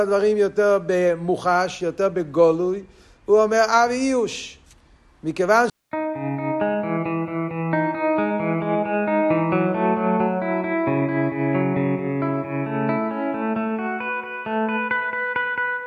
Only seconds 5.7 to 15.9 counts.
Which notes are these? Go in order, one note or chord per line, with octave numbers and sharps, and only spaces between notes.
D#4
C#3
D#4
G#3
E3
E3
E3
E3
D#4
D#4
G#3
E3
G#3
G#3
D#4
E3
F#3
A3
F#3
F#3
E4
E4
C#3
E4
C#3
F#3
C#3
C#3
E4
C#3
A3
E4
C#4
A3
A3
F#4
B4
B4
A3
B4
B4
B4
B4
B4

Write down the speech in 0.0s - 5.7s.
הדברים יותר במוחש, יותר בגולוי, הוא אומר אבי איוש. מכיוון